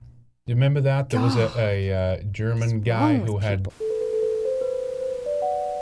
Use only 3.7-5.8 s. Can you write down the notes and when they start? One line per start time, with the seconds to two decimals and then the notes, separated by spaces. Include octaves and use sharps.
3.80 A4
3.90 B4
4.01 B4
4.13 A4
4.23 B4
4.35 B4
4.45 C5
4.61 B4
5.00 C5
5.09 B4
5.26 D5
5.42 F#5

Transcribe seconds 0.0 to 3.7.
Do you remember that? There was a, a uh, German guy who had people?